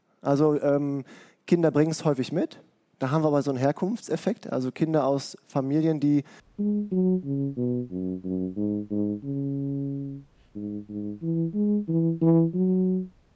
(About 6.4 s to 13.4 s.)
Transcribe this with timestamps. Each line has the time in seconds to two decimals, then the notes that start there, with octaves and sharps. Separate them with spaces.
6.59 G#3
6.92 F#3
7.24 C#3
7.58 B2
7.91 F#2
8.24 F#2
8.56 G#2
8.90 G#2
9.24 C#3
10.55 G#2
10.89 G#2
11.22 E3
11.54 G#3
11.88 E3
12.21 E3
12.54 F#3